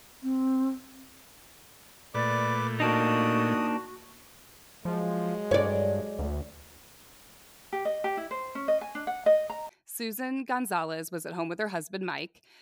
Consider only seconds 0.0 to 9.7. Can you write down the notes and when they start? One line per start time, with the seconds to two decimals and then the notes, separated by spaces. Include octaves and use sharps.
0.23 C4
2.15 A#2 A3 B4 D5 D6
2.80 A#3 D4 D#4 F#4 D#6
4.85 F3 F#3 G#3
5.51 G2 C#5 D5
6.19 D2
7.73 G4
7.85 D#5
8.04 G4
8.17 E4
8.31 C5
8.55 C#4
8.68 D#5
8.81 G#5
8.95 D4
9.07 F#5
9.26 D#5
9.50 A#5